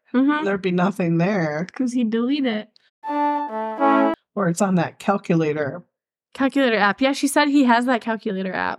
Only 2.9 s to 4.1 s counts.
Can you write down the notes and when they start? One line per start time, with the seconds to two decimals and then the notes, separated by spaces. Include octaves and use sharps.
3.05 D4 A5
3.50 A3
3.81 A3 C#4 E4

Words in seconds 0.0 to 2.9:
Mm-hmm. and There'd be nothing there. Because he deleted it.